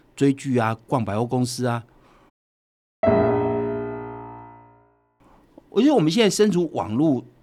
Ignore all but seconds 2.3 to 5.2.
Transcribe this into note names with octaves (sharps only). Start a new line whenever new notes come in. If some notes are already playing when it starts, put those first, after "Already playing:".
A#1 E5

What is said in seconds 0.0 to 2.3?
追剧啊，逛百货公司啊。